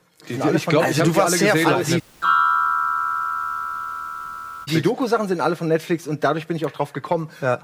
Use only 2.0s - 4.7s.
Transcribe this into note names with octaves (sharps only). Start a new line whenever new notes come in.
B5 C#6 D6 E6 F6 G6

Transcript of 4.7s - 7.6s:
die. Doku-Sachen sind alle von Netflix und dadurch bin ich auch drauf gekommen, Ja.